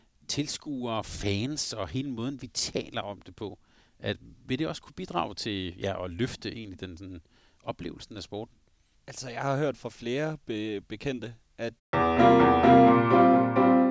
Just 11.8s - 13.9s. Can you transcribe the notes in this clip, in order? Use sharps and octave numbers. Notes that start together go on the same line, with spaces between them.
E2
C3 G3 A#3 F4
E2
C3 G3 A#3 F4
A#2
G3 C4 F4
A#2
G3 C4 F4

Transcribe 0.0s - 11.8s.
tilskuere, fans og hele måden, vi taler om det på, at vil det også kunne bidrage til ja, at løfte egentlig den sådan, oplevelsen af sporten? Altså, jeg har hørt fra flere be- bekendte, at